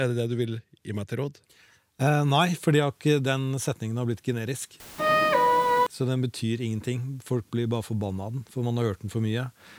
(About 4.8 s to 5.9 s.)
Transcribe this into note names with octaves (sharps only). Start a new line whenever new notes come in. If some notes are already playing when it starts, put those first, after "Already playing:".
D#5
B4